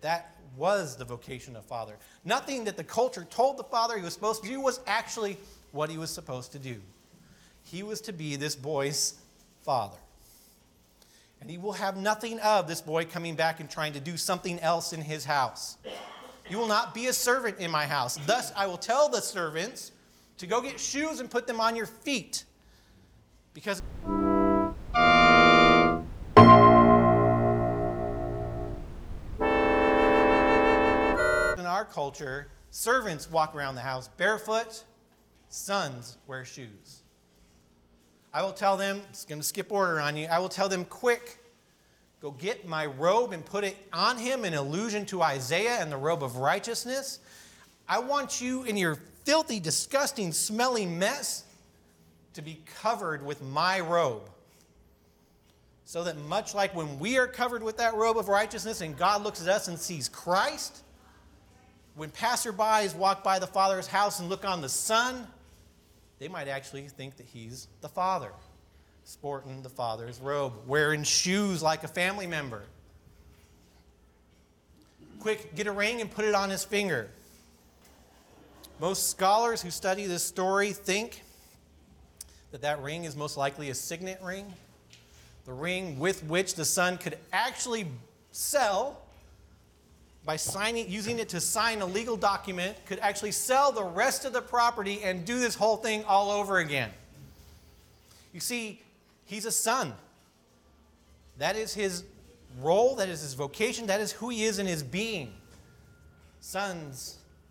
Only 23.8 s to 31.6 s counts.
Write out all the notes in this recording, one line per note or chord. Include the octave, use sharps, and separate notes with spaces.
G2 E4
E2 A#2 F4 D#5 F5 D6
A#1 C6
G#2 D3 A3 C4 E4 A4
D2 D4 F#4 B4 D#5 F6